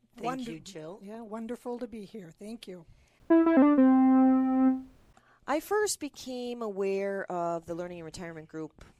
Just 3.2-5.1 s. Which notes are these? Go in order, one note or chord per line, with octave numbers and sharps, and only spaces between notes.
E4
E4
C4
D4
C4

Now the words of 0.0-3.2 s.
Thank Wonder- you, Jill. Yeah, wonderful to be here. Thank you.